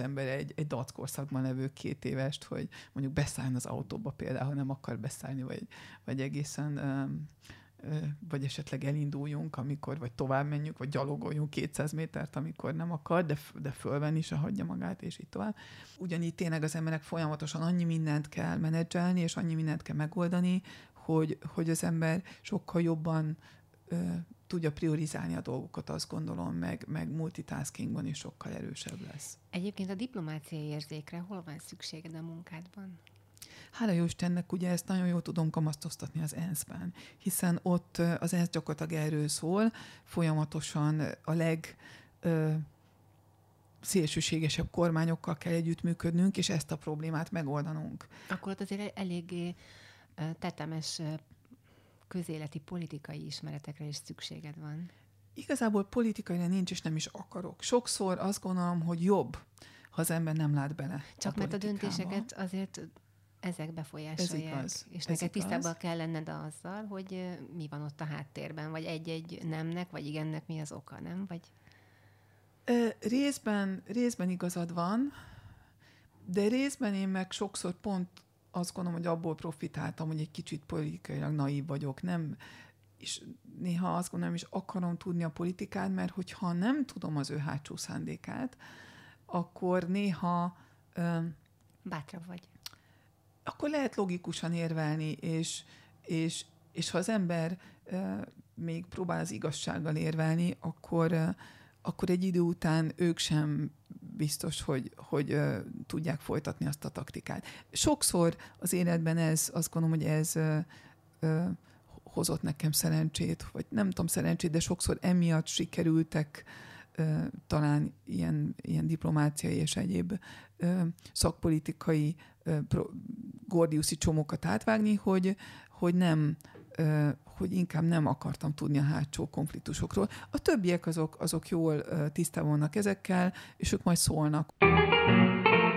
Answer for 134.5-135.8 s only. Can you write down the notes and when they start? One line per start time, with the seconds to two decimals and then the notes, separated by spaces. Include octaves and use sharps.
134.62 E2 C3 E3 G3 G4
134.77 G#4
134.92 A#4
135.07 A#2 F#3 A#3
135.46 A4
135.52 F3 A3 A#4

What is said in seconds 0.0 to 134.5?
ember egy, egy dackorszakban levő két évest, hogy mondjuk beszálljon az autóba például, ha nem akar beszállni, vagy, vagy egészen um, vagy esetleg elinduljunk, amikor, vagy tovább menjünk, vagy gyalogoljunk 200 métert, amikor nem akar, de, de fölvenni se hagyja magát, és így tovább. Ugyanígy tényleg az emberek folyamatosan annyi mindent kell menedzselni, és annyi mindent kell megoldani, hogy, hogy az ember sokkal jobban ö, tudja priorizálni a dolgokat, azt gondolom, meg, meg multitaskingban is sokkal erősebb lesz. Egyébként a diplomáciai érzékre hol van szükséged a munkádban? Hála jó Istennek, ugye ezt nagyon jól tudom kamasztoztatni az ENSZ-ben, hiszen ott az ENSZ gyakorlatilag erről szól, folyamatosan a leg ö, szélsőségesebb kormányokkal kell együttműködnünk, és ezt a problémát megoldanunk. Akkor ott azért eléggé tetemes közéleti politikai ismeretekre is szükséged van. Igazából politikai nincs, és nem is akarok. Sokszor azt gondolom, hogy jobb, ha az ember nem lát bele. Csak a mert a döntéseket azért ezek befolyásolják. Ez igaz. És neked tisztában kell lenned azzal, hogy mi van ott a háttérben, vagy egy-egy nemnek, vagy igennek mi az oka, nem? Vagy... Részben, részben igazad van, de részben én meg sokszor pont azt gondolom, hogy abból profitáltam, hogy egy kicsit politikailag naív vagyok, nem, és néha azt gondolom, is akarom tudni a politikát, mert hogyha nem tudom az ő hátsó szándékát, akkor néha... Bátrabb vagy akkor lehet logikusan érvelni, és, és, és ha az ember még próbál az igazsággal érvelni, akkor, akkor egy idő után ők sem biztos, hogy, hogy tudják folytatni azt a taktikát. Sokszor az életben ez, azt gondolom, hogy ez hozott nekem szerencsét, vagy nem tudom szerencsét, de sokszor emiatt sikerültek talán ilyen, ilyen diplomáciai és egyéb szakpolitikai gordiuszi csomókat átvágni, hogy, hogy nem hogy inkább nem akartam tudni a hátsó konfliktusokról. A többiek azok, azok jól tisztában vannak ezekkel, és ők majd szólnak,